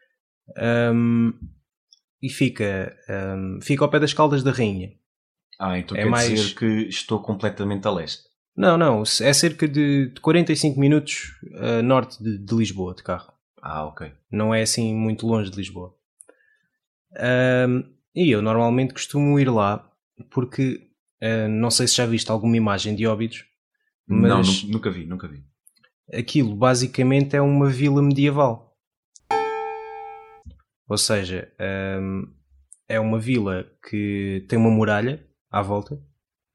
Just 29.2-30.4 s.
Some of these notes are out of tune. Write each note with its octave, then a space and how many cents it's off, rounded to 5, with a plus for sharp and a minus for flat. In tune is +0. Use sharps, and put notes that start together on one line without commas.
A4 +0 G5 +40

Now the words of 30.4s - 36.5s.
Ou seja, ahm, é uma vila que tem uma muralha à volta.